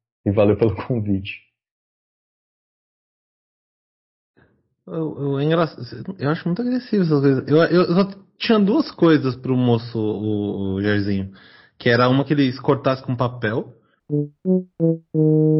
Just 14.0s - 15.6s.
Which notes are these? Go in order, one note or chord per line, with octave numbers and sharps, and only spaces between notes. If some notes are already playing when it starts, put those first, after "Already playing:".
D3
F#3
E3
D#3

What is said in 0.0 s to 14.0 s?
E valeu pelo convite. Eu, eu, é eu acho muito agressivo essas coisas. Eu, eu, tinha duas coisas pro moço, o, o Jairzinho. Que era uma que ele cortasse com papel,